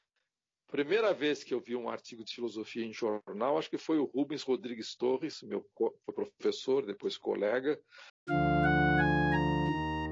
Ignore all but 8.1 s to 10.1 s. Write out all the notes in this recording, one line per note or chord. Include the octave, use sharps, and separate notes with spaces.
D2 D3 F3 F5
F#5
G#5
A#5
D#2 D#3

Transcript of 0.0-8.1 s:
Primeira vez que eu vi um artigo de filosofia em jornal, acho que foi o Rubens Rodrigues Torres, meu professor, depois colega,